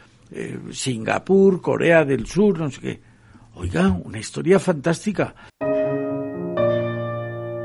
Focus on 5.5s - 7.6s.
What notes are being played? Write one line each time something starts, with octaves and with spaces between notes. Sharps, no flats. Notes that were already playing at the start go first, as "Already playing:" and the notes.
C#3 D#5
C#3
C#3
F3
A#2 D5